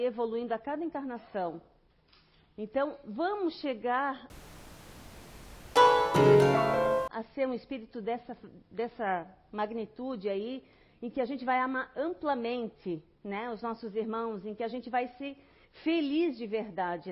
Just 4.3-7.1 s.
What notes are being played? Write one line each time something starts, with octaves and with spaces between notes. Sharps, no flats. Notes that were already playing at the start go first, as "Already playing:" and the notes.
E3 A4 B4 C#5
C#3 F#3 G#3 D#4 A4 A#4
A2 F5
E5 C#6
C5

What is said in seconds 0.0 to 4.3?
evoluindo a cada encarnação. Então, vamos chegar